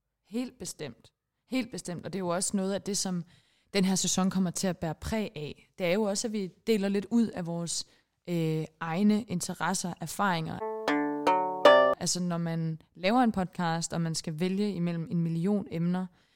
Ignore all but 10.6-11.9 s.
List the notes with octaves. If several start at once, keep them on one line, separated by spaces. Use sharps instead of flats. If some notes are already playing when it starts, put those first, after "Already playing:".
Already playing: A3
D3
F#3
C3 D5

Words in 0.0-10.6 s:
Helt bestemt. Helt bestemt. Og det er jo også noget af det, som den her sæson kommer til at bære præg af. Det er jo også, at vi deler lidt ud af vores øh, egne interesser, erfaringer.